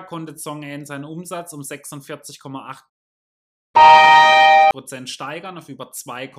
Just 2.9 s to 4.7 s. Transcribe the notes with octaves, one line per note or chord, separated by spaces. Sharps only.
D#5 G5 A#5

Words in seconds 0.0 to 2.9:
konnte Zhong'an seinen Umsatz um 46,8